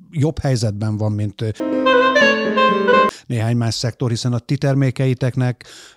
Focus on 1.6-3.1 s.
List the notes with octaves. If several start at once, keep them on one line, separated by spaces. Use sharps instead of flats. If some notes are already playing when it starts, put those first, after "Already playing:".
Already playing: C4 D#4 E4
C4
C5
B4
C5
D5
A3 C#5
G#3
C5
G3
B4
G#3 C5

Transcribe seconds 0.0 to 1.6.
jobb helyzetben van, mint